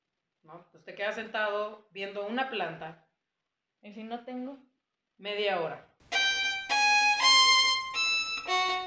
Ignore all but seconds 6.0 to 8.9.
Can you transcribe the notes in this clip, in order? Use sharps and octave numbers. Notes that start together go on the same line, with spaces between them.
G5
G#5
C6
E6
F#4